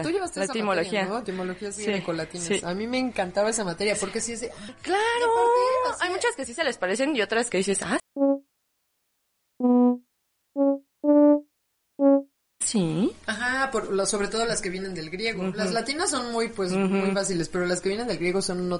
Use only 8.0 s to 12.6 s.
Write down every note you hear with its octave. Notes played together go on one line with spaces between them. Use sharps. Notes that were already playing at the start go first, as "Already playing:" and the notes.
C#4
B3
C#4
D4
C#4